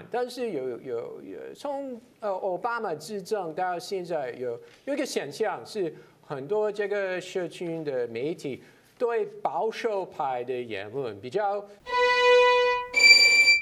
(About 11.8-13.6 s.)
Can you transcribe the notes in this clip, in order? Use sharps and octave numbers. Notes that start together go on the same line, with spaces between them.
B4
D7